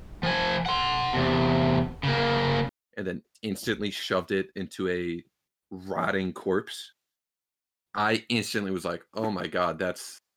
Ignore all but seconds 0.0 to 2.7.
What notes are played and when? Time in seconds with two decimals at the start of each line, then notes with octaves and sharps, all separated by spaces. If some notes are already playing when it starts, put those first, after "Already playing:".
0.23 F3 G#5
0.66 F#5 C6
1.13 E2 C3
2.03 C#3 A#3